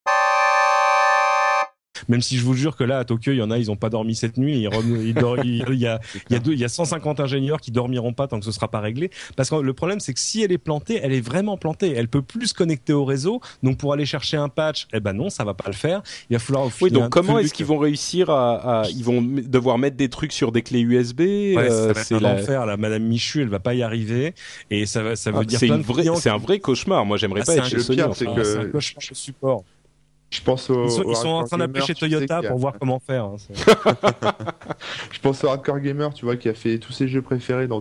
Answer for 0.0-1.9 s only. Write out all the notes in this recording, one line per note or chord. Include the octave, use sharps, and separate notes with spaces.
C#5 D5 G5 A5 C6 D#6